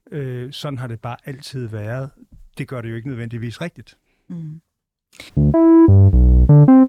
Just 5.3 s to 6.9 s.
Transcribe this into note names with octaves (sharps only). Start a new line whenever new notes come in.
D2
E4
G2
B1
D3
C4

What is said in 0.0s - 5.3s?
Øh, sådan har det bare altid været. Det gør det jo ikke nødvendigvis rigtigt. Mm.